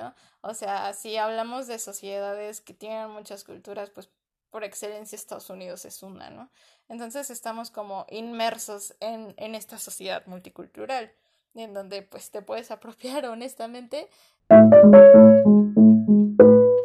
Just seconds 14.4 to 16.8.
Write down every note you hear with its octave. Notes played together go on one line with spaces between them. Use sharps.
A2 E5
D5
G#3
C#5
A2
G#3
A2
G#3
A2 B4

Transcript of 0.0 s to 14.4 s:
¿no? O sea, si hablamos de sociedades que tienen muchas culturas, pues por excelencia Estados Unidos es una, ¿no? Entonces estamos como inmersos en, en esta sociedad multicultural en donde pues te puedes apropiar honestamente